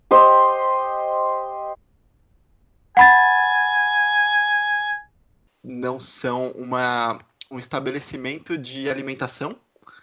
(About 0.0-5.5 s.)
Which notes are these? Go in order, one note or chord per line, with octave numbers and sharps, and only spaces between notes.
G4 C5 D#5
F#5 G#5 B5 A6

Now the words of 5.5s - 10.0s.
não são uma, um estabelecimento de alimentação,